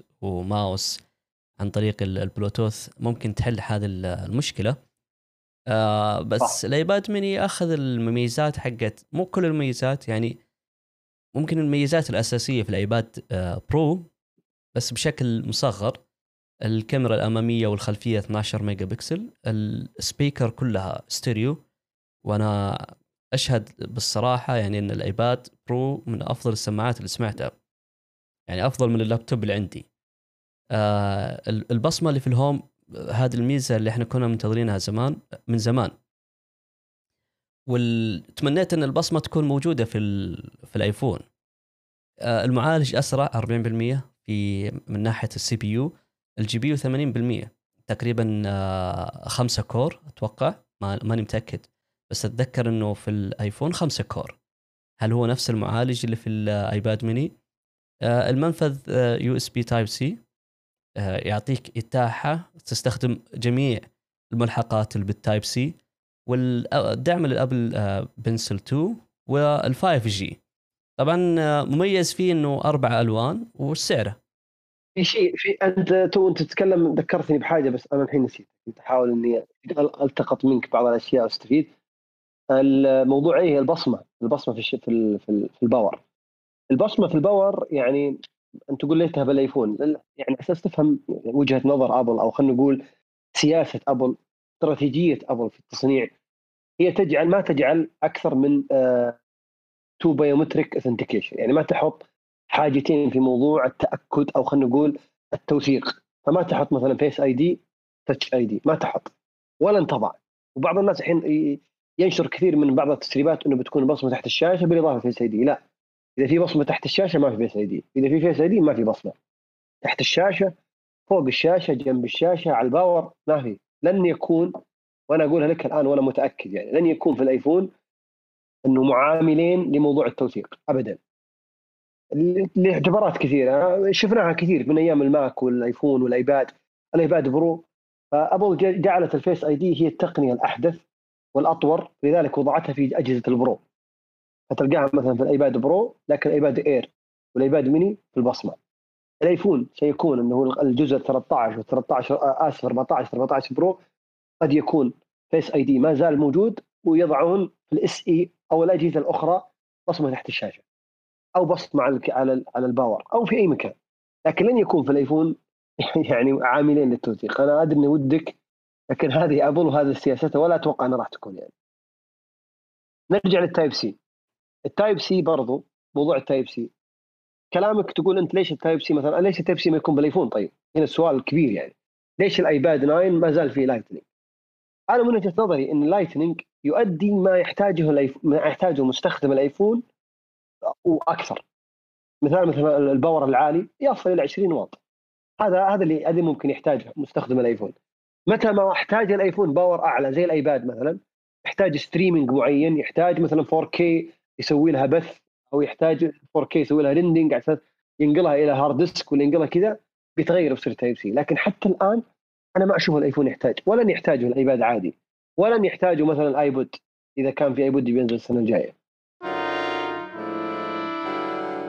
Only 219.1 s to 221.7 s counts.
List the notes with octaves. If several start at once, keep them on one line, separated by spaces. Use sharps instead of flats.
F#2 D3 F#3 D#4 F4
A2 F3 G#3 D4 E4
G2 D3 F#3